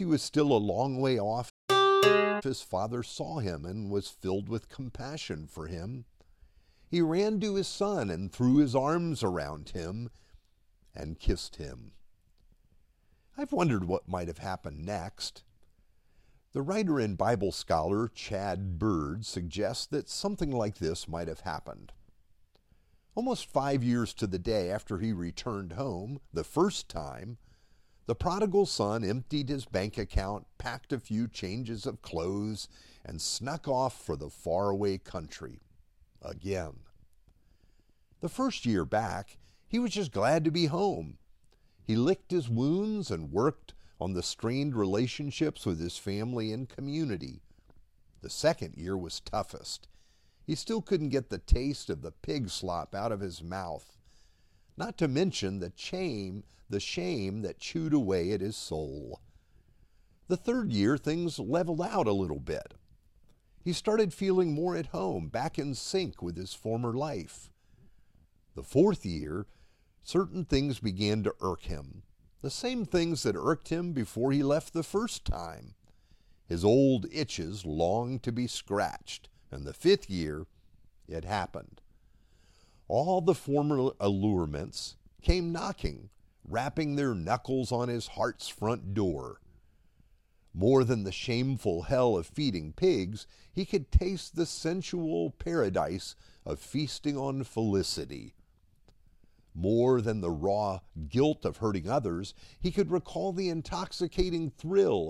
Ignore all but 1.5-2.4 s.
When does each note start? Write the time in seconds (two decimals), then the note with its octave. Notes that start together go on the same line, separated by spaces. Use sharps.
1.70 G4
2.03 G#3